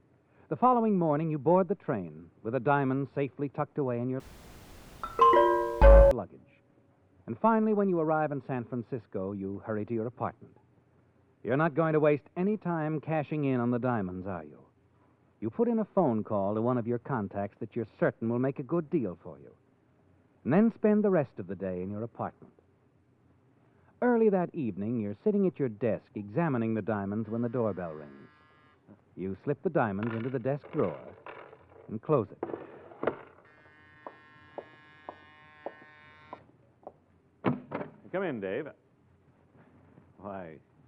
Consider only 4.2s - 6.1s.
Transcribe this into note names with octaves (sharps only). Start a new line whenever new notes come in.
E6
A#4 C6
F4 D5
G#1 C#5 A5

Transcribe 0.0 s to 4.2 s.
The following morning, you board the train with the diamonds safely tucked away in your